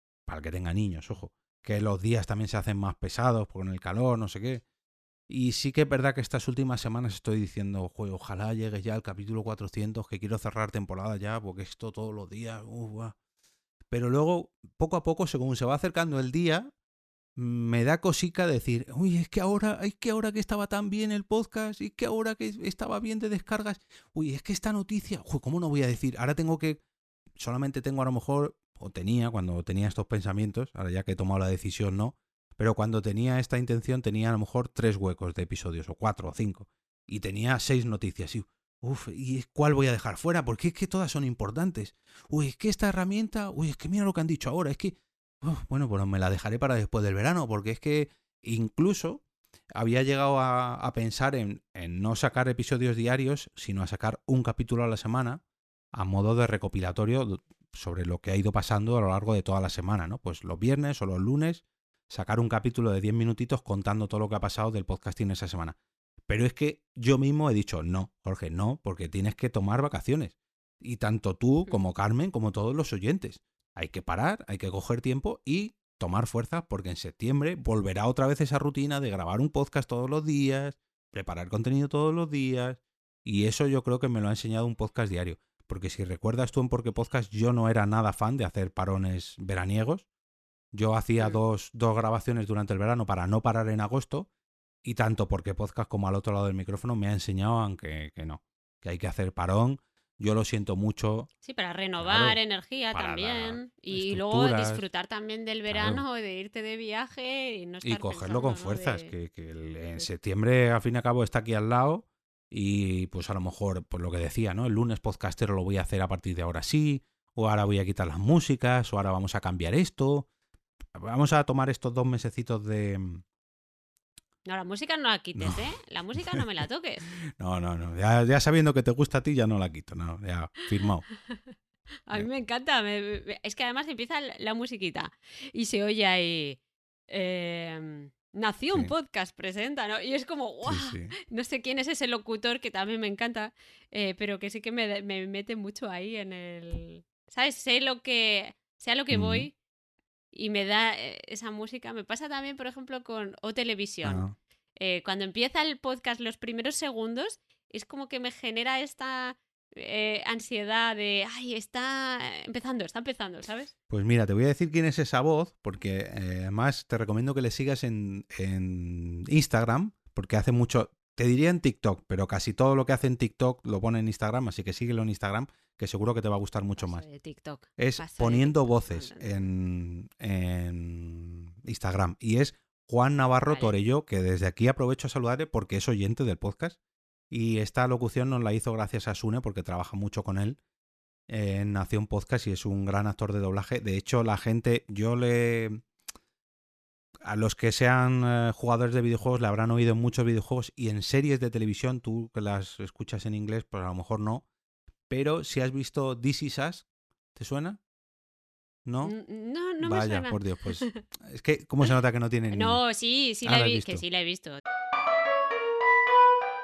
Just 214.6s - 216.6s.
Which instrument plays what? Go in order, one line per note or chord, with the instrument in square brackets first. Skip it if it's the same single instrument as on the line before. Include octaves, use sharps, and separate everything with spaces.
[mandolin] F#5
D6
E5
C#5
A#4
B5
B4
G5